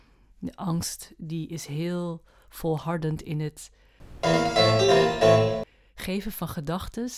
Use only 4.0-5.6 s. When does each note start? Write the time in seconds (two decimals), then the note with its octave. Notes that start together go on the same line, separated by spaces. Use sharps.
4.24 E2 E3 A#3 F5
4.34 F5
4.45 F5
4.56 A2 F3 A3 E5
4.79 G4
4.89 C3 E3 A#3 F4
5.21 A2 E3 A3 C4